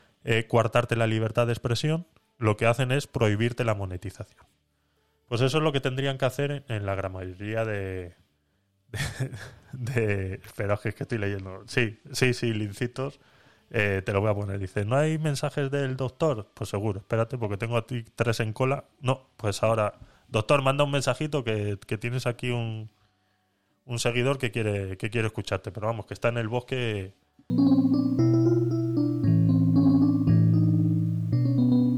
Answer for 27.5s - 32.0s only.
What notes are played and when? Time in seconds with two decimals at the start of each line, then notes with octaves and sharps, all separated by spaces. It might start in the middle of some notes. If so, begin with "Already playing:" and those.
Already playing: A#2 F3 A#3 B3
27.58 C#4
27.67 C4
27.94 D4
28.19 B2 E4
28.34 E4
28.46 F4
28.71 E4
28.97 D4
29.23 A2 E3 C#4
29.49 C4
29.76 C#4
29.83 C4
29.89 C#4
30.02 D4
30.27 A2 E3 D4
30.54 D#4
31.32 B2 D4
31.45 C#4
31.58 B3
31.72 B3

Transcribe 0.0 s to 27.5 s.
eh, coartarte la libertad de expresión, lo que hacen es prohibirte la monetización. Pues eso es lo que tendrían que hacer en, en la gran mayoría de, de, Espera, que es que estoy leyendo. Sí, sí, sí, lincitos. Eh, te lo voy a poner. Dice, ¿no hay mensajes del doctor? Pues seguro, espérate, porque tengo a ti tres en cola. No, pues ahora, doctor, manda un mensajito que, que tienes aquí un, un seguidor que quiere, que quiere escucharte, pero vamos, que está en el bosque